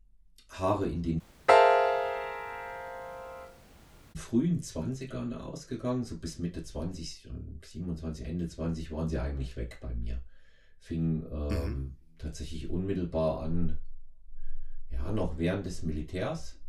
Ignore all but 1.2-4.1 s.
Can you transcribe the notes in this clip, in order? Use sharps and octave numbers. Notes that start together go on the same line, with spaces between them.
G#4 A#4 C5 E5 F5 A5